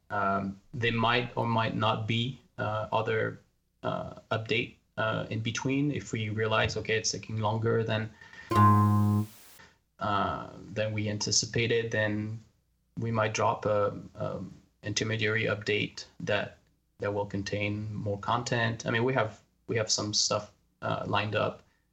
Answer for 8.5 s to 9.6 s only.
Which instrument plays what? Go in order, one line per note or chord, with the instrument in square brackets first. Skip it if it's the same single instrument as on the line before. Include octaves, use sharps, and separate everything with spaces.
[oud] G#2 F4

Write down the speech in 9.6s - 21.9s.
uh, than we anticipated then we might drop a, a, intermediary update that that will contain more content. I mean we have we have some stuff uh, lined up